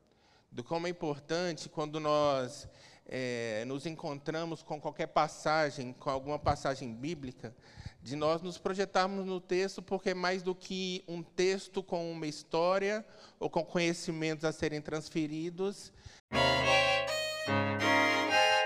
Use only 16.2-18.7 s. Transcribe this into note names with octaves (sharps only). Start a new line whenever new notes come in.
D#2 C3 D#3 C#5 F5 B5
C5 C#5 E5 G5
D#5
G#2 C#3
C#4 D#4 F4 G#4 A#4 C6
A4 C5 D#5 G5 G#5 F6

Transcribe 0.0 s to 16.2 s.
Do como é importante quando nós é, nos encontramos com qualquer passagem, com alguma passagem bíblica, de nós nos projetarmos no texto, porque mais do que um texto com uma história ou com conhecimentos a serem transferidos,